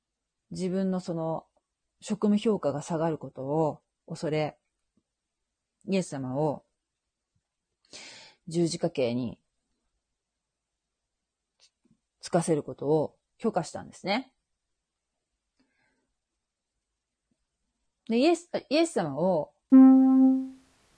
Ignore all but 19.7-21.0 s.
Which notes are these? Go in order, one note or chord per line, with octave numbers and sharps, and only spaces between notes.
C4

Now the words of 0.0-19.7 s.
自分のその職務評価が下がることを恐れ、イエス様を十字架形につかせることを許可したんですね。で、イエス、イエス様を